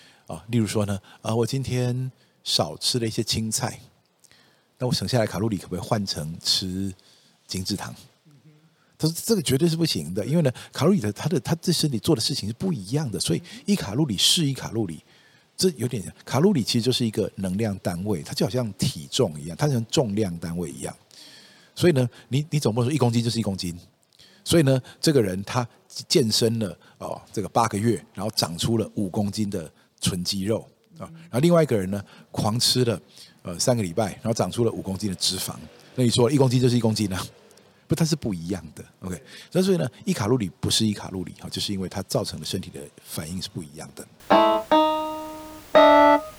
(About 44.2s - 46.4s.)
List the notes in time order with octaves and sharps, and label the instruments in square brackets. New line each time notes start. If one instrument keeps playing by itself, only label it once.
[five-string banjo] G#3 A3 E4
D#4
[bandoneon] D4 E5 [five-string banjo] D#5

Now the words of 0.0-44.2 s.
啊，例如说呢，啊，我今天少吃了一些青菜，那我省下来卡路里可不可以换成吃精制糖？他说这个绝对是不行的，因为呢，卡路里的它的它这身体做的事情是不一样的，所以一卡路里是一卡路里。这有点卡路里，其实就是一个能量单位，它就好像体重一样，它像重量单位一样。所以呢，你你总不能说一公斤就是一公斤。所以呢，这个人他健身了哦，这个八个月，然后长出了五公斤的纯肌肉啊。然后另外一个人呢，狂吃了呃三个礼拜，然后长出了五公斤的脂肪。那你说一公斤就是一公斤呢？不，它是不一样的。OK，那所以呢，一卡路里不是一卡路里哈，就是因为它造成的身体的反应是不一样的。